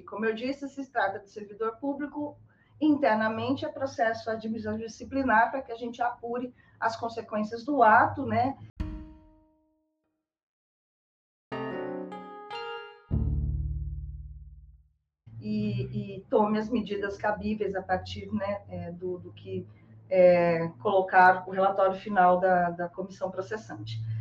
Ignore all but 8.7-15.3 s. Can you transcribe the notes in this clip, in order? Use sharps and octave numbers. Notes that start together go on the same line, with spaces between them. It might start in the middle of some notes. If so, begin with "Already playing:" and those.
D#4
C3 A3 G4 D#5 A#5
F#3 C4 D4
G#4
G#4 A#4 F6
A1 D2 A2